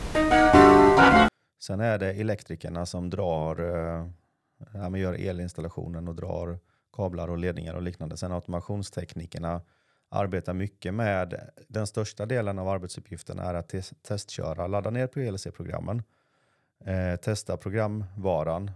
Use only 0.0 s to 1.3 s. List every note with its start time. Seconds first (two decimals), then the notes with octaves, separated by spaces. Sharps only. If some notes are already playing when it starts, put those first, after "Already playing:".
0.15 D#4 D#5
0.31 A#3 D#4 F#5
0.53 G2 D3 A3 F#4 G4 C5
0.97 F2 E3 B3 A#5 F6 F#6
1.11 D2 F3 F#4 F5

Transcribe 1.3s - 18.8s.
Sen är det elektrikerna som drar, eh, ja, gör elinstallationen och drar kablar och ledningar och liknande. Sen automationsteknikerna arbetar mycket med, den största delen av arbetsuppgiften är att tes- testköra, ladda ner PLC-programmen, eh, testa programvaran